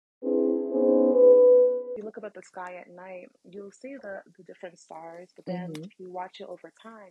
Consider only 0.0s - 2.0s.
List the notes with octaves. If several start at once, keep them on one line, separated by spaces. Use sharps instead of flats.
C4 D4 E4 G#4 B4
B3 C#4 D#4 G#4 C5
B4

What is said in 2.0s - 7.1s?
you look up at the sky at night, you'll see the the different stars. But then mm-hmm. if you watch it over time,